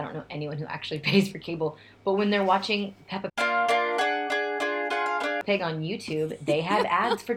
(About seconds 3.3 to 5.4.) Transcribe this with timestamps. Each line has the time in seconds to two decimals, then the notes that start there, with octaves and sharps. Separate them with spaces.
3.38 A#3 D4 F4 F5
3.68 A#3 D4 F4
3.98 D4 G#4 F#5
4.30 D4 G#4
4.60 D4 F4 G#4
4.90 D4 F4 G#4 F#5
5.06 F5
5.20 B3 F5
5.24 D4 G#4